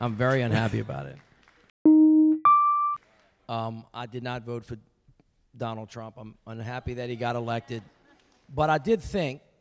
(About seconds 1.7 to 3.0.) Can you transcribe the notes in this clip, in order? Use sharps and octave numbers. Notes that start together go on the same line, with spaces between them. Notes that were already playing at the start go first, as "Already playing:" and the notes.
D#4
D6